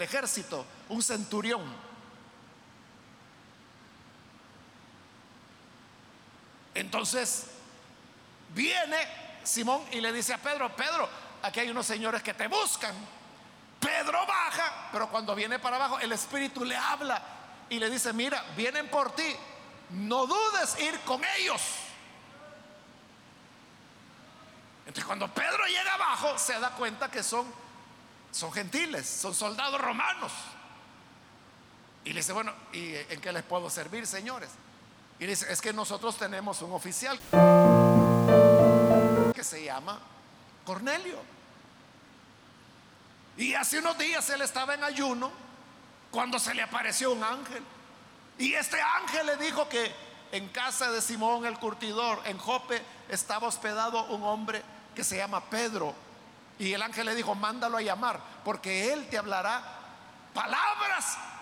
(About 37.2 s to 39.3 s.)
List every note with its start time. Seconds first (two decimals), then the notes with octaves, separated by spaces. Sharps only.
37.33 F3 D5
37.65 A#2
37.96 A#2
38.28 A3 D5
38.59 A#2 E5
38.90 A3 E5
39.16 A#4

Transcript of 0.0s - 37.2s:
ejército, un centurión. Entonces viene Simón y le dice a Pedro, Pedro, aquí hay unos señores que te buscan. Pedro baja, pero cuando viene para abajo, el Espíritu le habla y le dice, mira, vienen por ti, no dudes ir con ellos. Entonces cuando Pedro llega abajo, se da cuenta que son, son gentiles, son soldados romanos. Y le dice, bueno, ¿y en qué les puedo servir, señores? Y dice, es que nosotros tenemos un oficial